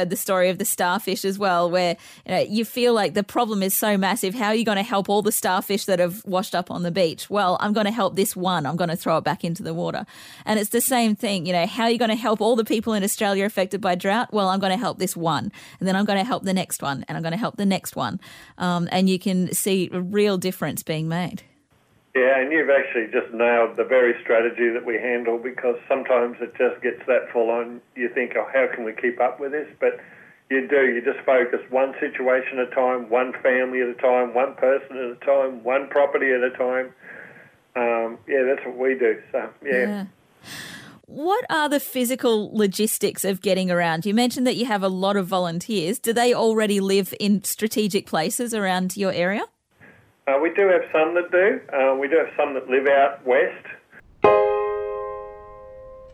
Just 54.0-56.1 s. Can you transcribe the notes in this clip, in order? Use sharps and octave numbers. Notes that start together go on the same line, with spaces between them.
G#4 C5 D#5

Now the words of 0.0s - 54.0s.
heard the story of the starfish as well, where you know you feel like the problem is so massive. How are you going to help all the starfish that have washed up on the beach? Well, I'm going to help this one. I'm going to throw it back into the water, and it's the same thing. You know, how are you going to help all the people in Australia affected by drought? Well, I'm going to help this one, and then I'm going to help the next one, and I'm going to help the next one. Um, um, and you can see a real difference being made. Yeah, and you've actually just nailed the very strategy that we handle because sometimes it just gets that full on. You think, oh, how can we keep up with this? But you do. You just focus one situation at a time, one family at a time, one person at a time, one property at a time. Um, yeah, that's what we do. So, yeah. yeah. What are the physical logistics of getting around? You mentioned that you have a lot of volunteers. Do they already live in strategic places around your area? Uh, we do have some that do. Uh, we do have some that live out west.